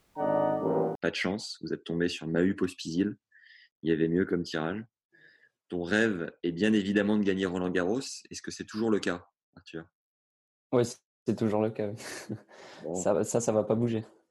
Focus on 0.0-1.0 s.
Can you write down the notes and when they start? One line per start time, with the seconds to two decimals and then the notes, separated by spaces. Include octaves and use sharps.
0.17 G#1 D3 D5 D#5 F#5 A#5
0.61 A1 G2 A#2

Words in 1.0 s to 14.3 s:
Pas de chance, vous êtes tombé sur Mahu Pospisil. Il y avait mieux comme tirage. Ton rêve est bien évidemment de gagner Roland Garros. Est-ce que c'est toujours le cas, Arthur? Oui, c'est toujours le cas. Ça, ça, ça va pas bouger.